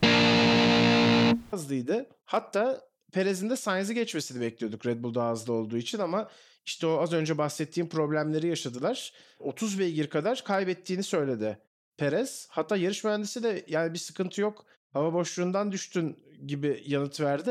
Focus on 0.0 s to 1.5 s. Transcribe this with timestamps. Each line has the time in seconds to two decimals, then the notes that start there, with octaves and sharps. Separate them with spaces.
0.04 A#3 D4